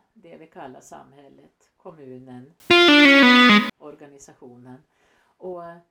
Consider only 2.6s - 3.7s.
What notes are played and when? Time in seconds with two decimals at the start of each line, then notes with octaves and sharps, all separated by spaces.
2.71 F4
2.88 D4
3.05 C#4
3.23 B3
3.49 G#3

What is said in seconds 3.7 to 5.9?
organisationen. Och